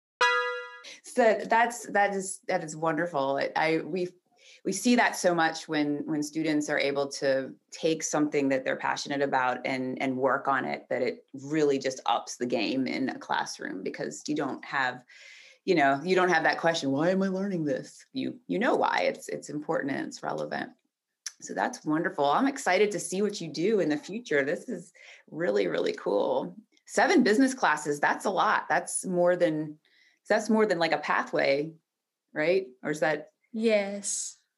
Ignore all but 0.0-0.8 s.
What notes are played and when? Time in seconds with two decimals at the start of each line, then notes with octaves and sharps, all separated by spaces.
0.21 B4 D#6 F6 G#6 B6